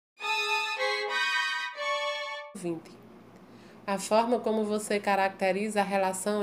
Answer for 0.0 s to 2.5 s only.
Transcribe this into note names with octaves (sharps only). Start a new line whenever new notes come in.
G#4 A5 D#6 E6
G#4 C5 C#6 B6 C7
B5 C#6 D#6 G6 A#6
D5 A5 C#6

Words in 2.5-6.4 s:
XX. A forma como você caracteriza a relação